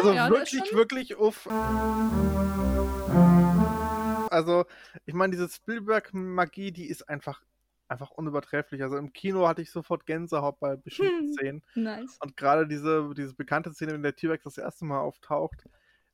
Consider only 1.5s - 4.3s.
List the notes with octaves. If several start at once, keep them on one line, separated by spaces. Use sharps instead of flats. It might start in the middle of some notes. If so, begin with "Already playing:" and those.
Already playing: A3
C2 C3
D#2 G3
C2 C3
D2 C3 F3
D#2 A3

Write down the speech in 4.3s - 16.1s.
Also, ich meine, diese Spielberg-Magie, die ist einfach, einfach unübertrefflich. Also im Kino hatte ich sofort Gänsehaut bei bestimmten hm, Szenen. Nice. Und gerade diese, diese bekannte Szene, wenn der T-Rex das erste Mal auftaucht,